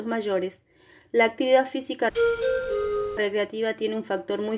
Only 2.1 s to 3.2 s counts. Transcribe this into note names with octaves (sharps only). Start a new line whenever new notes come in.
A#4
C5
G#4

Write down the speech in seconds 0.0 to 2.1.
mayores, la actividad física